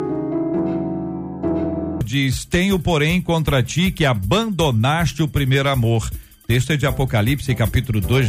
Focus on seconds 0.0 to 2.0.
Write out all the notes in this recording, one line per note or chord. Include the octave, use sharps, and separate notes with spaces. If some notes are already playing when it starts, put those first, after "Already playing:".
Already playing: D#2 C#3 E3 F#4 G#4
D#4
E4
E2 C#3 F#3 E4
E1 E2 D#3 F#3 E4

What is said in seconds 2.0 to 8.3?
diz: Tenho, porém, contra ti que abandonaste o primeiro amor. Texto é de Apocalipse, capítulo 2,